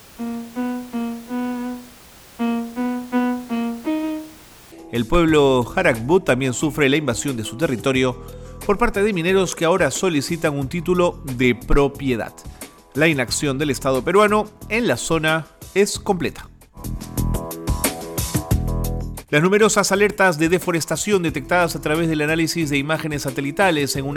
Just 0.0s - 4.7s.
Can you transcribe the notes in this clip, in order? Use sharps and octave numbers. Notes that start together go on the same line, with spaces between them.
A#3
B3
A#3
B3
A#3
B3
B3
A#3
D#4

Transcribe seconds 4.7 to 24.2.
el pueblo Harakbut también sufre la invasión de su territorio por parte de mineros que ahora solicitan un título de propiedad. La inacción del Estado peruano en la zona es completa. Las numerosas alertas de deforestación detectadas a través del análisis de imágenes satelitales en un